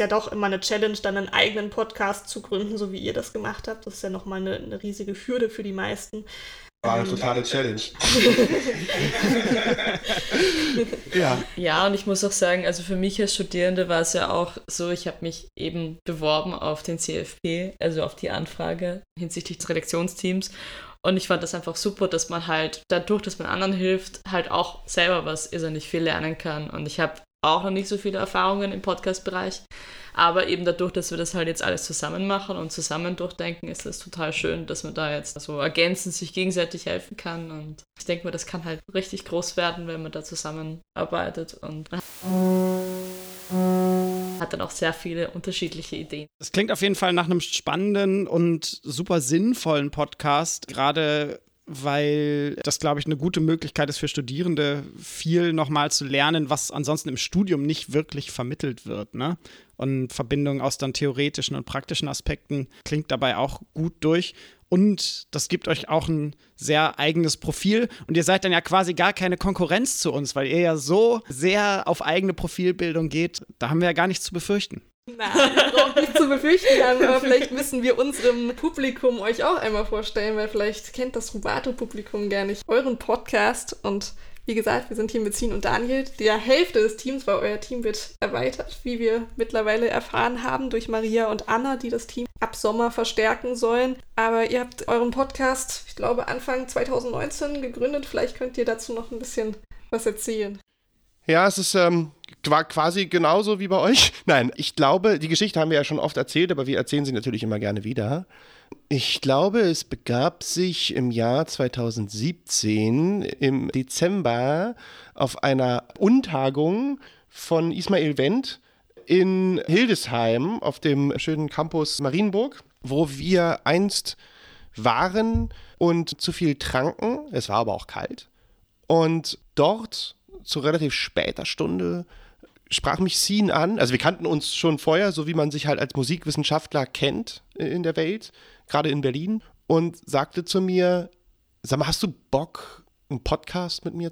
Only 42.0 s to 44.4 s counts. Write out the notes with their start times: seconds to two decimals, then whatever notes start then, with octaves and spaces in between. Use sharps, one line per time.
42.23 F#3
43.50 F#3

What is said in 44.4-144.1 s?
hat dann auch sehr viele unterschiedliche Ideen. Das klingt auf jeden Fall nach einem spannenden und super sinnvollen Podcast. Gerade weil das, glaube ich, eine gute Möglichkeit ist für Studierende, viel nochmal zu lernen, was ansonsten im Studium nicht wirklich vermittelt wird. Ne? Und Verbindung aus dann theoretischen und praktischen Aspekten klingt dabei auch gut durch. Und das gibt euch auch ein sehr eigenes Profil. Und ihr seid dann ja quasi gar keine Konkurrenz zu uns, weil ihr ja so sehr auf eigene Profilbildung geht. Da haben wir ja gar nichts zu befürchten. Na, braucht nicht zu befürchten haben, aber vielleicht müssen wir unserem Publikum euch auch einmal vorstellen, weil vielleicht kennt das Rubato-Publikum gar nicht euren Podcast und wie gesagt, wir sind hier mit Zin und Daniel, der Hälfte des Teams, weil euer Team wird erweitert, wie wir mittlerweile erfahren haben, durch Maria und Anna, die das Team ab Sommer verstärken sollen. Aber ihr habt euren Podcast, ich glaube, Anfang 2019 gegründet. Vielleicht könnt ihr dazu noch ein bisschen was erzählen. Ja, es ist ähm, quasi genauso wie bei euch. Nein, ich glaube, die Geschichte haben wir ja schon oft erzählt, aber wir erzählen sie natürlich immer gerne wieder. Ich glaube, es begab sich im Jahr 2017 im Dezember auf einer Untagung von Ismail Wendt in Hildesheim auf dem schönen Campus Marienburg, wo wir einst waren und zu viel tranken. Es war aber auch kalt. Und dort zu relativ später Stunde sprach mich Sien an. Also wir kannten uns schon vorher, so wie man sich halt als Musikwissenschaftler kennt in der Welt, gerade in Berlin, und sagte zu mir, sag mal, hast du Bock, einen Podcast mit mir